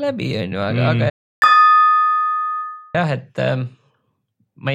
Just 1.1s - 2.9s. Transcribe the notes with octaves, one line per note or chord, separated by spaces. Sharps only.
D#6 A6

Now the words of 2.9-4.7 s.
jah, et äh, ma